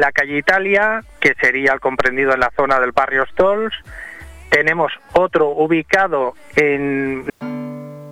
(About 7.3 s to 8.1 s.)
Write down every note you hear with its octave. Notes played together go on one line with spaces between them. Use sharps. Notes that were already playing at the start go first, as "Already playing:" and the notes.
D3 B3 F6